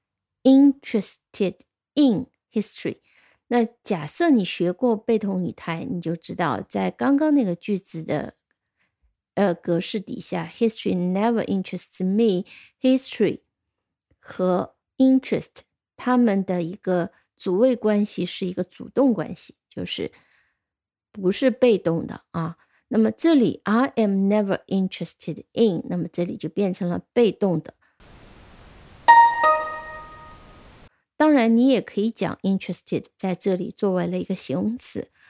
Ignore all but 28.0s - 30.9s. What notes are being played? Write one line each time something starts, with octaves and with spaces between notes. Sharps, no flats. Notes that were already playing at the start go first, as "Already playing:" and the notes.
A#5
D#5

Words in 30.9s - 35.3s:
当然，你也可以讲 interested 在这里作为了一个形容词。